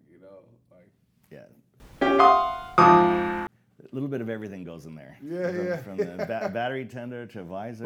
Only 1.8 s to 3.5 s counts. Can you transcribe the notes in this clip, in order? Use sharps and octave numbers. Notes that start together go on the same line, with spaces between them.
C#4 G4
F5 F#5 C6 D#6
F2 G#2 F3 D6 D#6